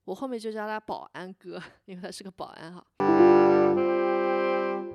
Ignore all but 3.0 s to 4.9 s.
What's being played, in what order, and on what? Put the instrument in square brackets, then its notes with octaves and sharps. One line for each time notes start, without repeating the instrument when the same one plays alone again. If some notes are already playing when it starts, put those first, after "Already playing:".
Already playing: [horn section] G2 D3 G3
[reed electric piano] E4
F4
[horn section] G3 C4 G4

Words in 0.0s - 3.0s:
我后面就叫他保安哥， 因为他是个保安哈。